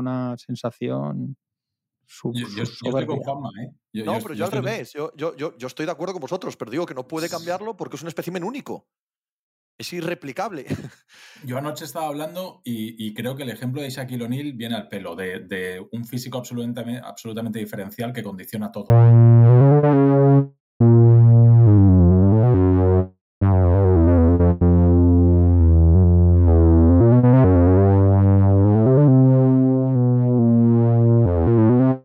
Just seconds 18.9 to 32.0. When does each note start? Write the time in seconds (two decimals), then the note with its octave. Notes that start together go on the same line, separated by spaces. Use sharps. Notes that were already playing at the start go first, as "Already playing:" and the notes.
Already playing: A#2
19.49 B2
19.61 C#3
19.71 D3
19.83 D3
19.93 C#3
20.80 A#2
21.67 G#2
21.78 G2
21.89 F#2
22.00 F2
22.11 F#2
22.22 G2
22.32 A2
22.43 B2
22.54 F#2
23.41 G2
23.52 F#2
23.64 F2
23.74 G2
23.85 F#2
23.96 E2
24.07 F2
24.18 E2
24.29 F2
24.39 F2
24.61 F2
25.60 E2
25.95 F#2
26.03 F2
26.47 E2
26.90 F2
27.01 A#2
27.12 B2
27.23 B2
27.33 C3
27.44 F#2
27.55 F2
27.67 F#2
27.77 G2
28.65 G#2
28.75 A2
28.86 C3
28.97 D3
29.08 C3
29.95 B2
30.39 A#2
31.26 F2
31.37 E2
31.47 A#2
31.58 A2
31.69 B2
31.80 C3